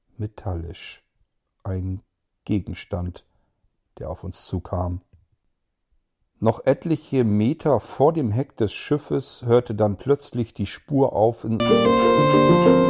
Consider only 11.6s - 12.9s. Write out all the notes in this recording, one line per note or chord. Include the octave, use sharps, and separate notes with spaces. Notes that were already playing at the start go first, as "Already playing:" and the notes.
Already playing: A#2 D5
G3 A#3 G4 A#4
A#3 C5
F4 A#4
D3
A#3 D4 G4
F3
C4 A#4